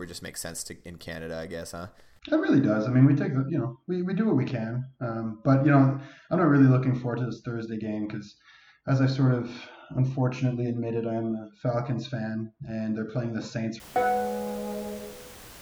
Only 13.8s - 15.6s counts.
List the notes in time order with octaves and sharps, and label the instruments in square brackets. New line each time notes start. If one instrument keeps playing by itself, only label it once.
[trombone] G#3 [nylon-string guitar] B4 C#5 [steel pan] F#5